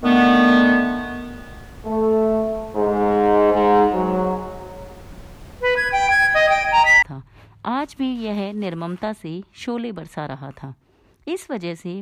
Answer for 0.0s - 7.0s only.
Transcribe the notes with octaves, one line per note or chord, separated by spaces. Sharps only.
D3 D#3 A3 B3
A3
G#2
G#2
F#3
B4
G#6
G5
G#6
D#5
G5
A#5
B6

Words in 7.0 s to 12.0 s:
था। आज भी यह निर्ममता से शोले बरसा रहा था। इस वजह से